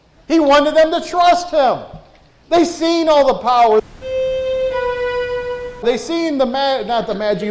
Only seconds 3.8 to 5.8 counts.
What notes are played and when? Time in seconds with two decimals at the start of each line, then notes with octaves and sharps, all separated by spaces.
4.02 C5
4.71 B4 B5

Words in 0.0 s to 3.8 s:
He wanted them to trust Him. They seen all the power.